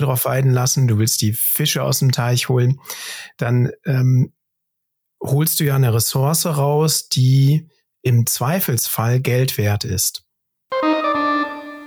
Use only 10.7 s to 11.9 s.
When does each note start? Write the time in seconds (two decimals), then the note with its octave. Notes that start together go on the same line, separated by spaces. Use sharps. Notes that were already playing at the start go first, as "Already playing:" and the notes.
10.72 C5
10.83 D#4
10.93 D#5
11.04 D5
11.15 D4